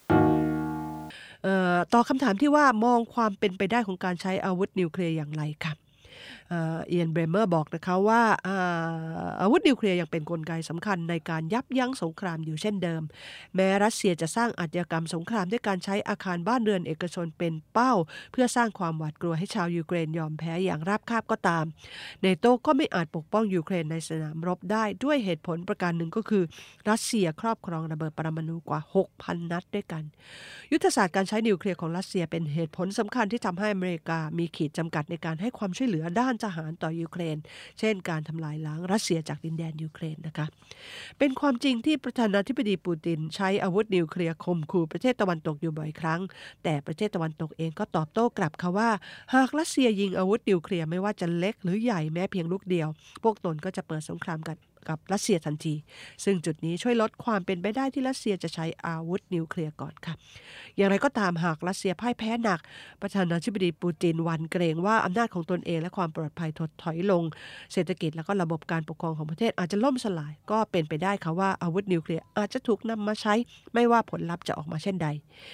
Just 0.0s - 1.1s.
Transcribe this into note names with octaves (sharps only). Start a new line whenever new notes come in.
D#2 F#4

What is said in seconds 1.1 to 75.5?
ต่อคำถามที่ว่ามองความเป็นไปได้ของการใช้อาวุธนิวเคลียร์อย่างไรครับเอียนเบรเมอร์บอกนะคะว่าอาวุธนิวเคลียร์ยังเป็นกลไกสำคัญในการยับยั้งสงครามอยู่เช่นเดิมแม้รัสเซียจะสร้างอาชญากรรมสงครามด้วยการใช้อาคารบ้านเรือนเอกชนเป็นเป้าเพื่อสร้างความหวาดกลัวให้ชาวยูเครนยอมแพ้อย่างราบคาบก็ตามเนโตก็ไม่อาจปกป้องยูเครนในสนามรบได้ด้วยเหตุผลประการหนึ่งก็คือ รัสเซียครอบครองระเบิดปรมาณูกว่า 6,000 นัดด้วยกัน ยุทธศาสตร์การใช้นิวเคลียร์ของรัสเซียเป็นเหตุผลสำคัญที่ทำให้อเมริกามีขีดจำกัดในการให้ความช่วยเหลือด้านทหารต่อยูเครนเช่นการทำลายล้างรัสเซียจากดินแดนยูเครนนะคะเป็นความจริงที่ประธานาธิบดีปูติน ใช้อาวุธนิวเคลียร์ข่มขู่ประเทศตะวันตกอยู่บ่อยครั้งแต่ประเทศตะวันตกเองก็ตอบโต้กลับค่ะว่าหากรัสเซียยิงอาวุธนิวเคลียร์ไม่ว่าจะเล็กหรือใหญ่แม้เพียงลูกเดียวพวกตนก็จะเปิดสงครามกันกับรัสเซียทันทีซึ่งจุดนี้ช่วยลดความเป็นไปได้ที่รัสเซียจะใช้อาวุธนิวเคลียร์ก่อนค่ะอย่างไรก็ตามหากรัสเซียพ่ายแพ้หนักประธานาธิบดีปูตินหวั่นเกรงว่าอำนาจของตนเองและความปลอดภัยถดถอยลงเศรษฐกิจและก็ระบบการปกครองของประเทศอาจจะล่มสลาย ก็เป็นไปได้ค่ะว่าอาวุธนิวเคลียร์อาจจะถูกนำมาใช้ไม่ว่าผลลัพธ์จะออกมาเช่นใด